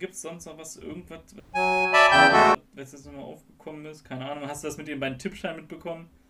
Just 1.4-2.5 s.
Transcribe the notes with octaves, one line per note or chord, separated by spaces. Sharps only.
F#3 G#5
D5 E5 A5 B5
E2 C#3 G5 G6
G#3 A3 F#4 A4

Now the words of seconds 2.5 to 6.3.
was jetzt nochmal aufgekommen ist? Keine Ahnung. Hast du das mit den beiden Tippscheinen mitbekommen?